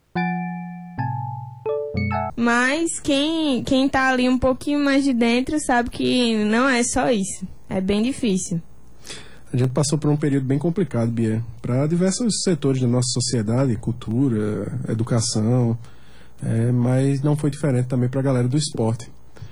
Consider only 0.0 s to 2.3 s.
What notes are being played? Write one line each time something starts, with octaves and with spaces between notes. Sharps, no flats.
F3 F#5 G#5 A6 D7
A2 C3 G#5 A5
A4 D5
F#2 B2 G#3 C#7
E5 F#5 G#5 A5 E6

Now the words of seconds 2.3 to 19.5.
Mas quem, quem tá ali um pouquinho mais de dentro sabe que não é só isso. É bem difícil. A gente passou por um período bem complicado, Bia, para diversos setores da nossa sociedade, cultura, educação, é, mas não foi diferente também para a galera do esporte.